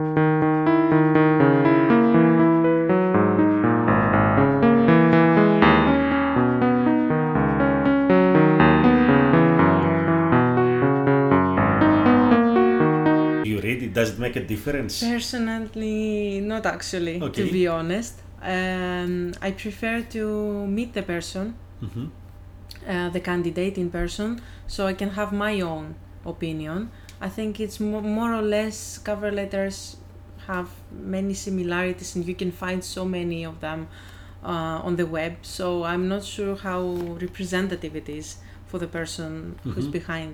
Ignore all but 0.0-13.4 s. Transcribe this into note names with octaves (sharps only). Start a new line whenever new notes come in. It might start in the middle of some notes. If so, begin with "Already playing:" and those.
Already playing: D#3
D#3
D#3
E4
D#3
D#3
C#3
E4
A#3
E3
E4
B4
F#3
G#2
D#4
A#2
G#1
G#1
C#3
A#3
E3
E3
G#3
D#2
C#4
C#4
B2
B3
D#4
D#3
C#2
C#4
C#4
F#3
D#3
D#2
B3
C#3
E3
F#2
E3
E3
B2
F#4
C#3
C#3
F#2
G#1
D#4
B3
A#3
F#4
D#3
D#4